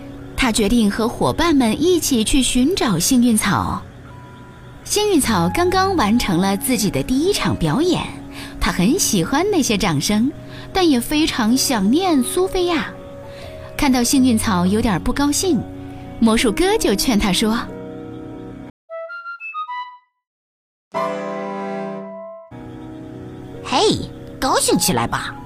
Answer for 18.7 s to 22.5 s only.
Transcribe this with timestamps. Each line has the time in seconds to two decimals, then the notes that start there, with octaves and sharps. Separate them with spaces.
18.89 E5
19.08 F6
19.24 F6
19.40 E7
19.54 D#6
19.68 B5
20.94 E2 G3 D4 D5 E5 B5 C6